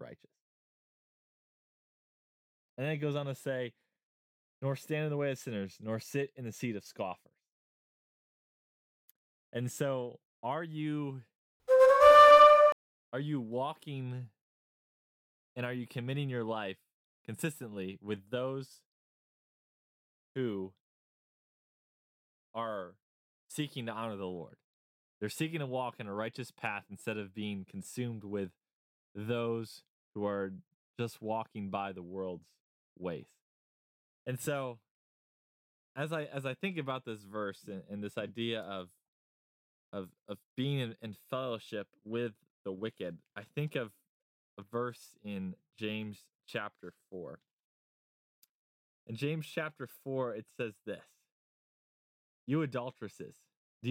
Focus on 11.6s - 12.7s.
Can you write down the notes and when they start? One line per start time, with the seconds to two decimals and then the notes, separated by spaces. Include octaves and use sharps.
11.69 C5
11.79 C5
11.89 C#5
11.99 D5